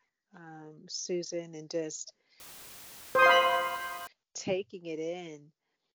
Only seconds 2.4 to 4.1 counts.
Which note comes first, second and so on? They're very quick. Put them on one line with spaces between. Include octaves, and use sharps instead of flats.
C5 D#6 C6 F5 B5